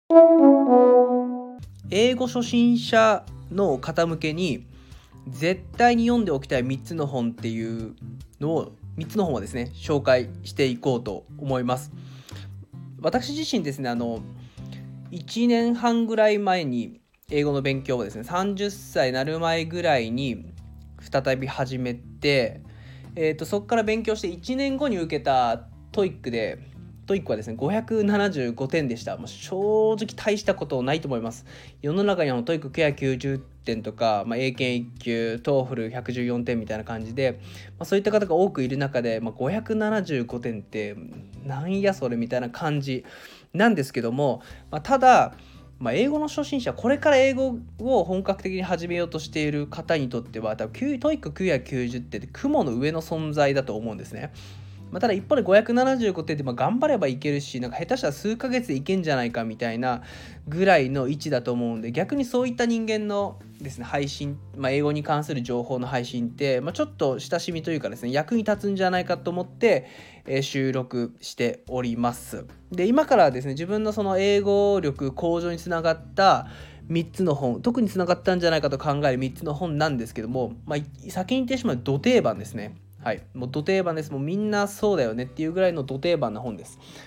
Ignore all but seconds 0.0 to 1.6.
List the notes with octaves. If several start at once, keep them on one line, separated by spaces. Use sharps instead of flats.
E4
C#4
B3